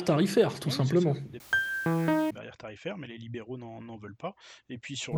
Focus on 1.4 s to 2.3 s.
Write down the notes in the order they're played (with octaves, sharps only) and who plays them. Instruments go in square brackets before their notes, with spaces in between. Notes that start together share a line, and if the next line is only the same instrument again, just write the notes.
[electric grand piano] G6
E3
D#4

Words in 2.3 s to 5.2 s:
barrières tarifaires, mais les libéraux n'en veulent pas. Et puis sur